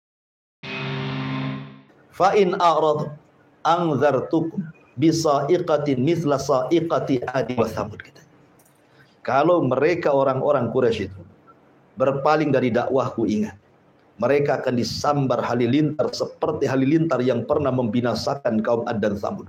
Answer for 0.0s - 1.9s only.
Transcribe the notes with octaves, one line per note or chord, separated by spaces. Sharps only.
C#2 C3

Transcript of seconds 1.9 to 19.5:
fa'in a'radu anzartukum bisa'iqatin mithla sa'iqati adi wa thamud kita. Kalau mereka orang-orang Quraisy itu berpaling dari dakwahku ingat mereka akan disambar halilintar seperti halilintar yang pernah membinasakan kaum Ad dan Samud.